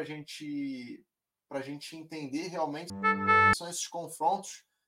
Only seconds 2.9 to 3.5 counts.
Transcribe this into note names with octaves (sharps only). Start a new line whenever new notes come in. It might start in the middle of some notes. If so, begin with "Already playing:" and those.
Already playing: G2
A4
A4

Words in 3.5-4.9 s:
são esses confrontos